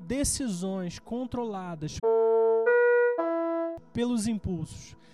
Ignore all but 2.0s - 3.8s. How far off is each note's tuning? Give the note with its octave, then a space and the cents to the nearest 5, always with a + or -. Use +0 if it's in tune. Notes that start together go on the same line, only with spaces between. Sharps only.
A3 +40
B4 -40
E4 +15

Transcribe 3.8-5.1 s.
pelos impulsos,